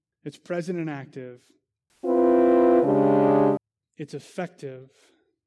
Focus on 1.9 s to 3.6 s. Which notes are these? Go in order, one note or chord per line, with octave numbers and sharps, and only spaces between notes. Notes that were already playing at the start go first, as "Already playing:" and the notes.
C4 E4 F4 B4
C#3 G#3 D4 G4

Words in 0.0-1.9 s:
it's present and active,